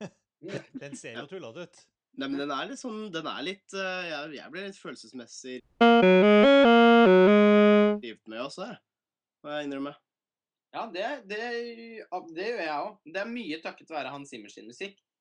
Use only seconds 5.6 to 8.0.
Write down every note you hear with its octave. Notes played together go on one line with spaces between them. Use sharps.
A#3
F#3
G#3
C#4
A#3
F#3
G#3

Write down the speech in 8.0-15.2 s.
revet med også, jeg. Må jeg innrømme. Ja, det, det, det gjør jeg òg. Det er mye takket være Hans Zimmer sin musikk.